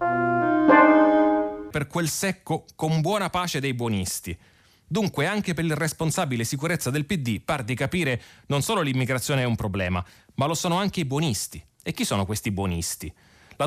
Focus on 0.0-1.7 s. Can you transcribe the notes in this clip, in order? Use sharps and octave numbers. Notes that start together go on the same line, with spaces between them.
B2 F4
D#4
G#3 D4 C5 D5